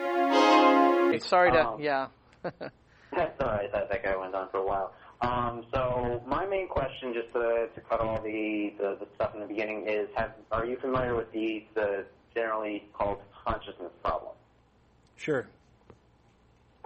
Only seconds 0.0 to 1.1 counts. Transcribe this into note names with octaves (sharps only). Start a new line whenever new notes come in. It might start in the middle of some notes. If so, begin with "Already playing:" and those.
Already playing: C#4 F4
D#4 G#4 C5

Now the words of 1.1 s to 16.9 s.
Hey. Sorry to. Um, yeah. That's all right. That that guy went on for a while. Um, so my main question, just to, to cut all the, the, the stuff in the beginning, is: Have are you familiar with the the generally called consciousness problem? Sure.